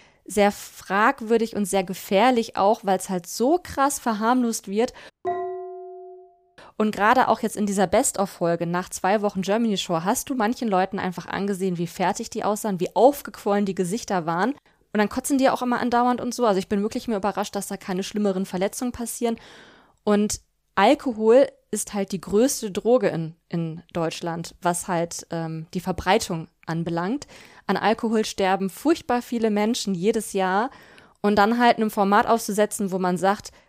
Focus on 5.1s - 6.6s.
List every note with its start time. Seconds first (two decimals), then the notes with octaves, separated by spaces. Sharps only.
5.25 F#4 F5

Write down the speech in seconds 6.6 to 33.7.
Und gerade auch jetzt in dieser Best-of-Folge nach zwei Wochen Germany Show hast du manchen Leuten einfach angesehen, wie fertig die aussahen, wie aufgequollen die Gesichter waren. Und dann kotzen die auch immer andauernd und so. Also ich bin wirklich mir überrascht, dass da keine schlimmeren Verletzungen passieren. Und Alkohol ist halt die größte Droge in, in Deutschland, was halt ähm, die Verbreitung anbelangt. An Alkohol sterben furchtbar viele Menschen jedes Jahr und dann halt einem Format auszusetzen, wo man sagt,